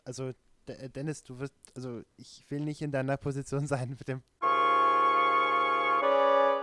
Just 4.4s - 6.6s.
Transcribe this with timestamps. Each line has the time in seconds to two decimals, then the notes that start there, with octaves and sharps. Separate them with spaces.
4.43 D#2 F3 F4 G#4 C#6
6.02 C#4 G#4 B4 C#5 D5